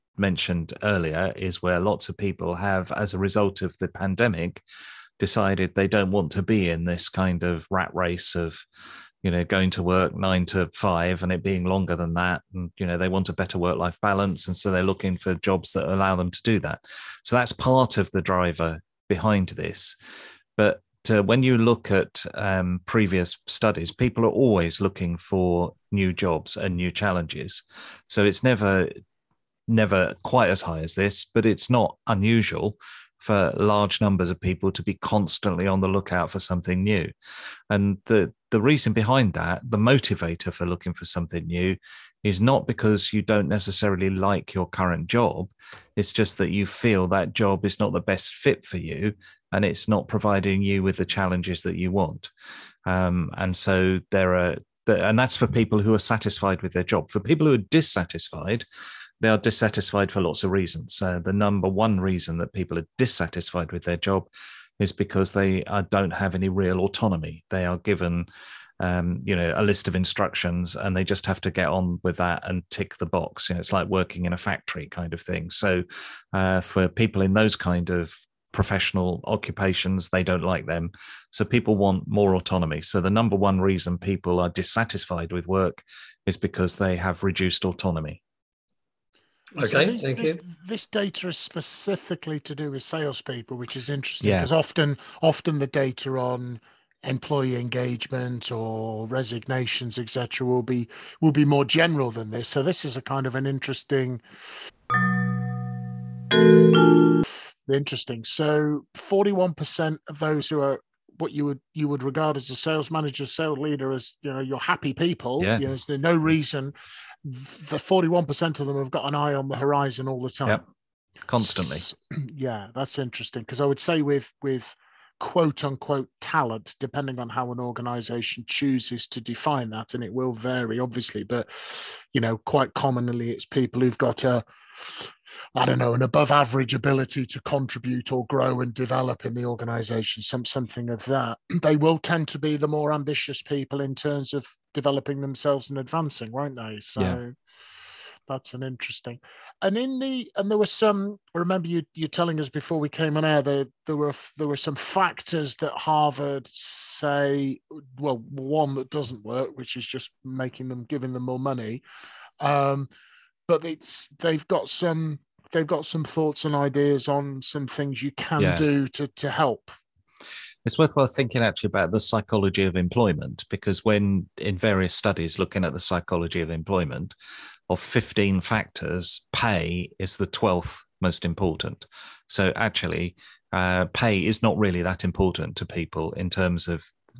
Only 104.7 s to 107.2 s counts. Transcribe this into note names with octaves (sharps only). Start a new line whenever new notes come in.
B2 F#3
E3 A3 C4 F#4 A4 A#4
D4 F4 G#5 A5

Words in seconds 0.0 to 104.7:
mentioned earlier is where lots of people have, as a result of the pandemic, decided they don't want to be in this kind of rat race of you know going to work nine to five and it being longer than that and you know they want a better work life balance and so they're looking for jobs that allow them to do that. So that's part of the driver behind this. But uh, when you look at um, previous studies people are always looking for new jobs and new challenges. So it's never never quite as high as this, but it's not unusual for large numbers of people to be constantly on the lookout for something new. And the the reason behind that, the motivator for looking for something new is not because you don't necessarily like your current job. It's just that you feel that job is not the best fit for you and it's not providing you with the challenges that you want. Um, and so there are, and that's for people who are satisfied with their job. For people who are dissatisfied, they are dissatisfied for lots of reasons. The number one reason that people are dissatisfied with their job is because they uh, don't have any real autonomy. They are given um, you know, a list of instructions, and they just have to get on with that and tick the box. You know, it's like working in a factory kind of thing. So, uh, for people in those kind of professional occupations, they don't like them. So people want more autonomy. So the number one reason people are dissatisfied with work is because they have reduced autonomy. Okay, so this, thank this, you. This data is specifically to do with salespeople, which is interesting Yeah. because often, often the data on employee engagement or resignations, etc., will be will be more general than this. So this is a kind of an interesting,